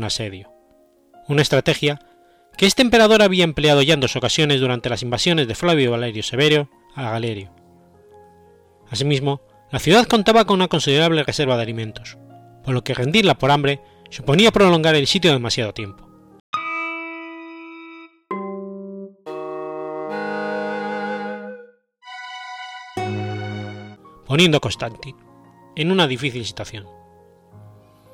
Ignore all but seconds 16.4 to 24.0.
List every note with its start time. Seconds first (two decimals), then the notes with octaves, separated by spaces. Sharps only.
16.54 E4 D#6
18.31 G3 F#4
19.27 D#3 F#4
20.09 G#3 B4
22.01 F#5 B5
22.97 G#2 F#4 F#5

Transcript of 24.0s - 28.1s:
poniendo a Constantino en una difícil situación.